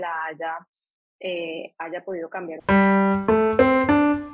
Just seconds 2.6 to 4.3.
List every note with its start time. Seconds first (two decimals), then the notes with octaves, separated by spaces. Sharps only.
2.69 G3
3.28 A3
3.59 C4
3.89 D4